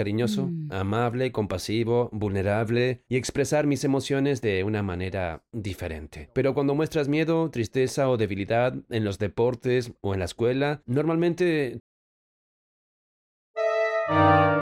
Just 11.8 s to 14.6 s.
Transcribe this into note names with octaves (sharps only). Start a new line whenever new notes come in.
A4 D#5 E5
G2 D#3 D#4 D5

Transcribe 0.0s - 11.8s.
cariñoso, Mm. amable, compasivo, vulnerable y expresar mis emociones de una manera diferente. Pero cuando muestras miedo, tristeza o debilidad en los deportes o en la escuela, normalmente